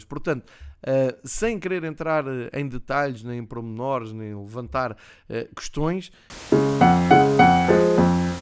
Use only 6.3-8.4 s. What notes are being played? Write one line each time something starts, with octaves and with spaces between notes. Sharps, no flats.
C#3 G#3
F2 F#5
C#3 G#3 F#5
F2 F#5
F3 G#3
F2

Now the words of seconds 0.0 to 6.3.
Portanto, uh, sem querer entrar em detalhes, nem em pormenores, nem levantar questões,